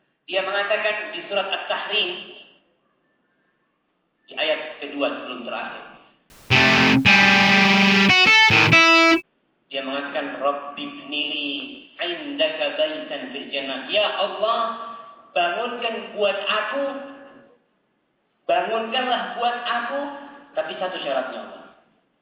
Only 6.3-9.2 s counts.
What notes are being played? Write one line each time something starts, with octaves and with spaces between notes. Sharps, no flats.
C3 A3
G3 G#4
F#4
A4
A2 D#3
E4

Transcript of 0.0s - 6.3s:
Dia mengatakan di surat At-Tahrim di ayat kedua sebelum terakhir.